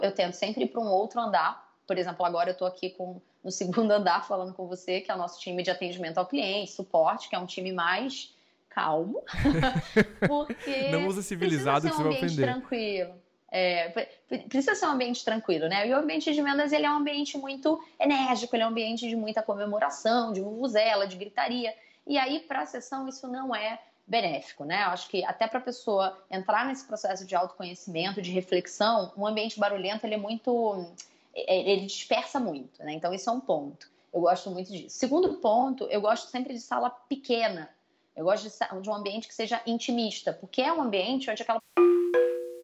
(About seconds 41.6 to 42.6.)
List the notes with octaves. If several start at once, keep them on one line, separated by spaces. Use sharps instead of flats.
F4
B4